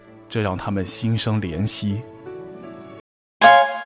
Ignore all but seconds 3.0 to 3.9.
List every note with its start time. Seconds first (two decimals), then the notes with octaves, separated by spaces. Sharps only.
3.41 C#5 F5 G#5 C6